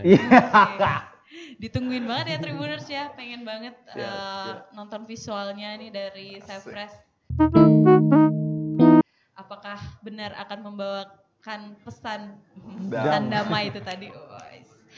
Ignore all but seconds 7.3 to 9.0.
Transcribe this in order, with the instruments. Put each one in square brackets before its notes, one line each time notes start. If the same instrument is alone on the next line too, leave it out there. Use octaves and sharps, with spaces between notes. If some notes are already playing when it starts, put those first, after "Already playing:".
Already playing: [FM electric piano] E2 B2
[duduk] D#4
[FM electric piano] D#3 A3 D#4 [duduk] E4
[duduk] F#4
C#4
D#4
[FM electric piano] E3 B3 E4 [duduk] D#4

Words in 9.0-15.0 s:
Apakah benar akan membawakan pesan pesan damai itu tadi? Wais.